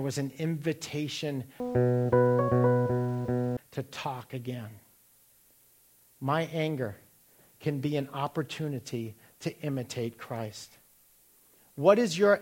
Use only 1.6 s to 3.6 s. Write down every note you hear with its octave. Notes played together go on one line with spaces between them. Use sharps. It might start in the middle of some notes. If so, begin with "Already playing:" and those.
Already playing: B3
B2
B2 B4
C#5
B2
B4
B2
B2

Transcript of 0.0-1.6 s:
was an invitation